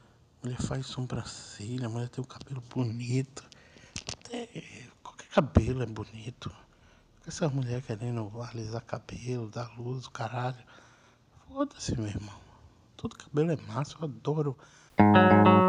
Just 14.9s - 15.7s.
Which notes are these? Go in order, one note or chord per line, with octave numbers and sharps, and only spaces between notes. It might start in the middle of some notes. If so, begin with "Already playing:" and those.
G#2
F#3
G#2
F#3